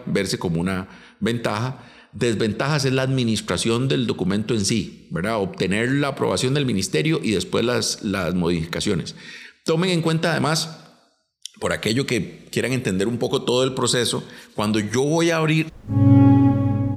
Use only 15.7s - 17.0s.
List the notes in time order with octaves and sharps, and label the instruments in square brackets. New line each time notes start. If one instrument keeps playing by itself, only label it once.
[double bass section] G#2 B2 C#4